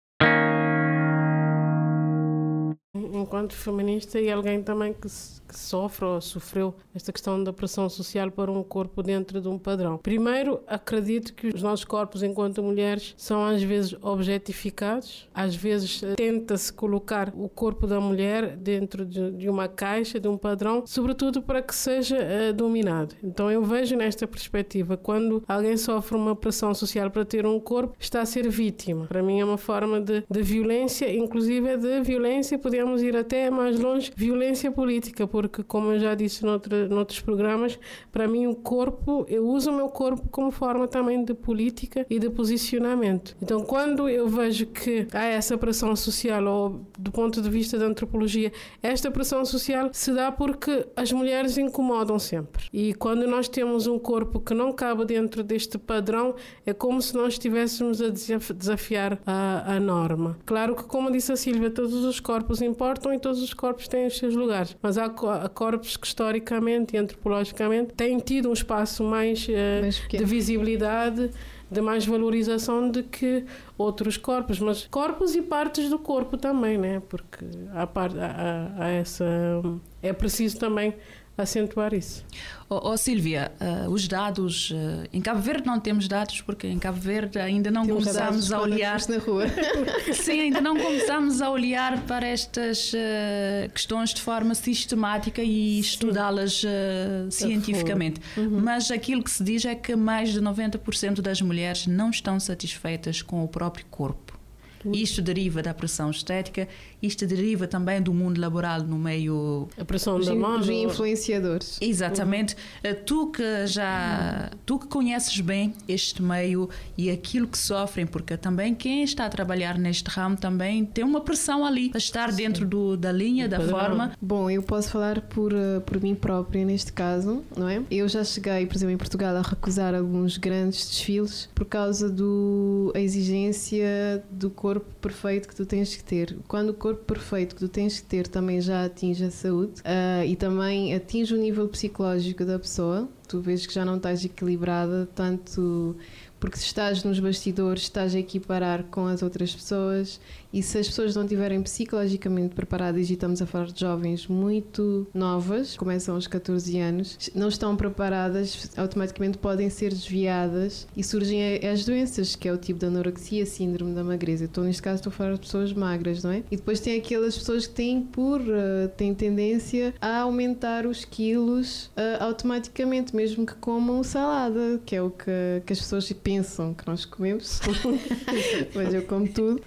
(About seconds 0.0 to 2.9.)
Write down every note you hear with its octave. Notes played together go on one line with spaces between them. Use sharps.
D#3 A#3 C#4